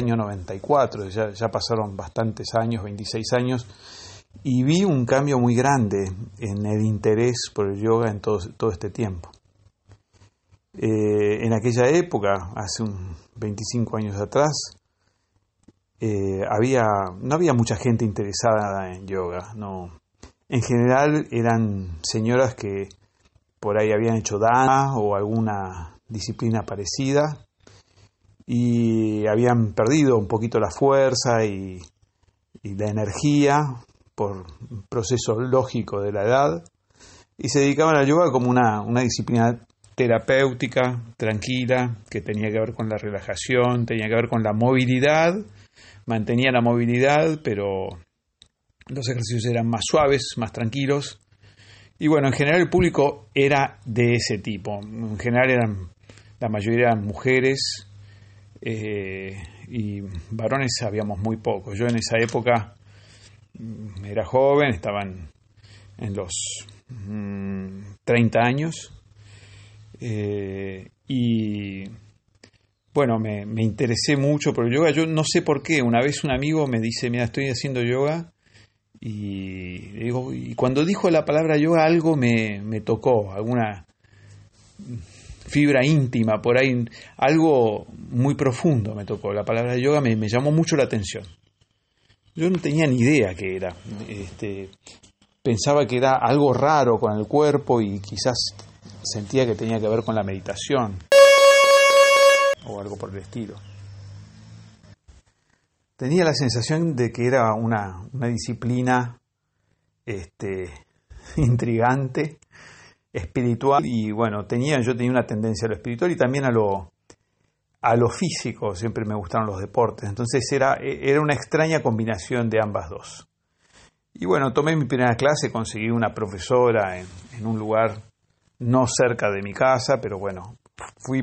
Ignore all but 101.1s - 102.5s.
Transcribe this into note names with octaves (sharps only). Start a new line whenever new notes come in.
C#5